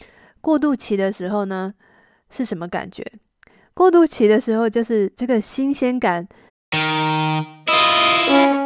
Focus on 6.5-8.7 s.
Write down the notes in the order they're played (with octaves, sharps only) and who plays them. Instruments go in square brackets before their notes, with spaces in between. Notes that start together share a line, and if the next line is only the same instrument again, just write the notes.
[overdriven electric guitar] D#3
[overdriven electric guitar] E4 F4 [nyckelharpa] D#5
[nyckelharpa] C#4